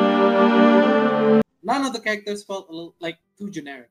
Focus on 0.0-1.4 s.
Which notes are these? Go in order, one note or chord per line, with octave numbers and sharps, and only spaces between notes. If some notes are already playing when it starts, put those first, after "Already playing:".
Already playing: G3 A#3 D4
D4
D3 A3 C4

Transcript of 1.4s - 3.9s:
none of the characters felt a little like too generic.